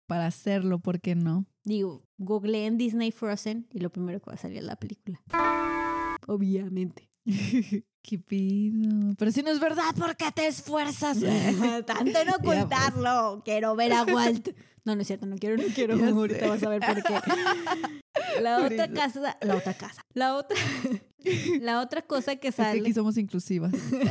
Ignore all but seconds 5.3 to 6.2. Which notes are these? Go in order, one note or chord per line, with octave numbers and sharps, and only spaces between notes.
E4
D4
A4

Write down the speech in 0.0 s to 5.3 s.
Para hacerlo, ¿por qué no? Digo, googleé en Disney Frozen y lo primero que va a salir es la película,